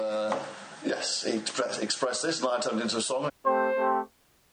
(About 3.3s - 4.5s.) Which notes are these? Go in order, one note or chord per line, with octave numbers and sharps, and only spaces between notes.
A3 C4 G4 C5
A3 C4 G4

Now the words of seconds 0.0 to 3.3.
Uh, Yes, he expressed this, and I turned it into a song.